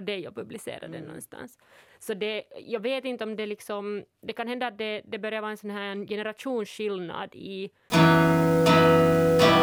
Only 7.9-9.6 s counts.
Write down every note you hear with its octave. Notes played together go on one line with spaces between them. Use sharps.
F#2 E3 B3
F#2 E3 B3
B2 G3 B3 E4 G4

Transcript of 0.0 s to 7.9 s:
dig och publicera det någonstans. Så det, jag vet inte om det liksom, det kan hända att det, det börjar vara en sån här generationsskillnad i